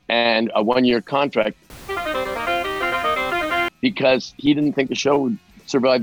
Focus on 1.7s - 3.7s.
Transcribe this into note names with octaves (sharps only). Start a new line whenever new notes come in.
G4
F4
D#4
G3 C4
G3 C4
A#3 D#4
C4 F4
D#4 G4
C4 F4
C4 F4
A#3 D#4
G3 C4
F4
D#4
C4 F4